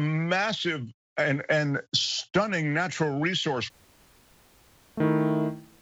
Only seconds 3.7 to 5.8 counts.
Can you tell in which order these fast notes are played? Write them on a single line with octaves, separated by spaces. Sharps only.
A3 D#3 E4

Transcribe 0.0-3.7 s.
massive and, and stunning natural resource